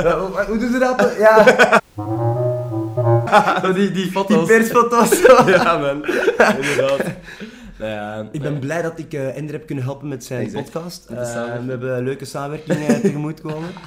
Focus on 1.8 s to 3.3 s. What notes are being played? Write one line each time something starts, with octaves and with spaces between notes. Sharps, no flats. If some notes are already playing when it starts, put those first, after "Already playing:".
G#2
A2
A#2
B2
A2
B2
A#2